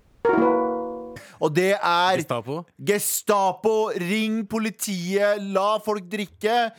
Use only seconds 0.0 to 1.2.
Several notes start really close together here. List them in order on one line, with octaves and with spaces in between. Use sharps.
A#4 F#4 E4 A#3 B4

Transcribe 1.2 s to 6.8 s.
og det er Gestapo? Gestapo, ring politiet, la folk drikke.